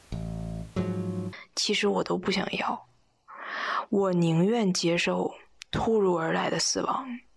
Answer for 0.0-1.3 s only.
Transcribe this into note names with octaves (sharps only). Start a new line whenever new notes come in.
A1
G#2 F3 F#3